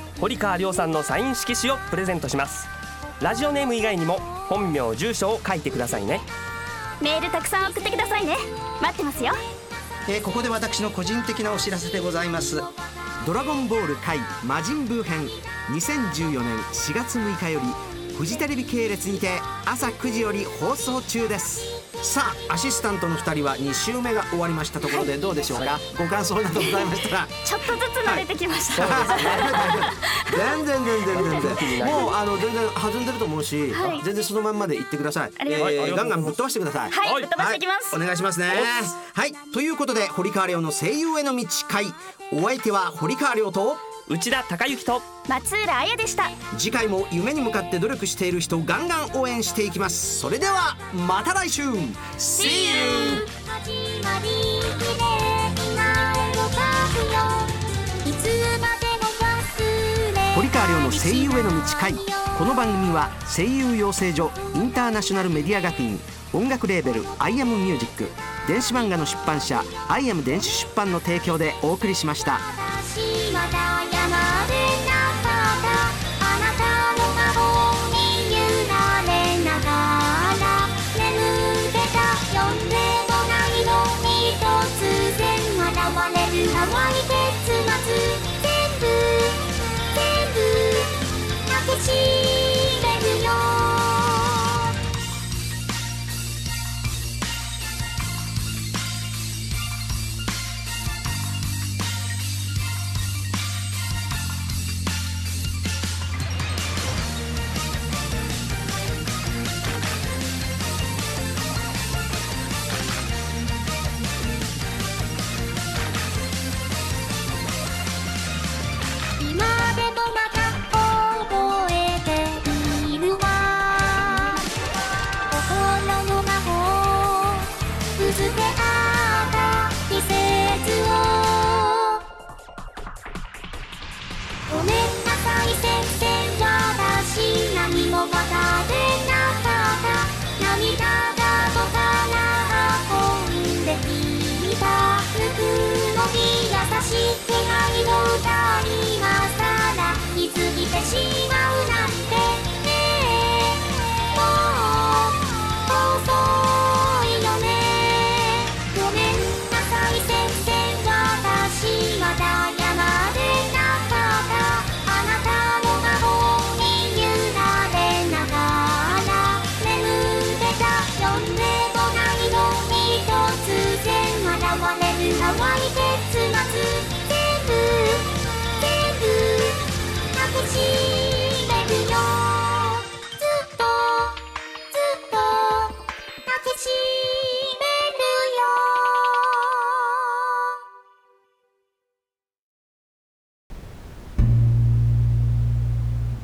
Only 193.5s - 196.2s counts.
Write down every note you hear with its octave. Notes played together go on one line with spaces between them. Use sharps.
A#1 A#2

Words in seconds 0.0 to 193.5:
堀川亮さんのサイン色紙をプレゼントします。ラジオネーム以外にも本名住所を書いてくださいね。メールたくさん送ってくださいね。待ってますよ。えーここで私の個人的なお知らせでございます。ドラゴンボール界魔人ブー編 2014年4月6日よりフジテレビ系列にて朝9時より放送中です。さあアシスタントの2人は2週目が終わりましたところでどうでしょうか、ご感想などございましたら。ちょっとずつ慣れてきました、全然全然全然。もうあの全然弾んでると思うし、はい。全然そのまんまで言ってください。ありがとうございます。ガンガンぶっ飛ばしてください。はいぶっ飛ばしていきます。はいお願いしますね。はい。ということで堀川亮の声優への道会。お相手は堀川亮と内田孝之と松浦彩でした。次回も夢に向かって努力している人をガンガン応援していきます。それではまた来週。See you! 始まりきれいな絵を描くよいつまでも忘れ堀川亮の声優への道会この番組は声優養成所インターナショナルメディア学院音楽レーベル「アイアムミュージック電子漫画の出版社「アイアム電子出版」の提供でお送りしました。突然現れる淡い結末。もた出なっ涙が僕から運んできたくもり優しく愛の歌に今さら見つぎてしまうなんてねもう遅いよねごめんなさい先生私まだ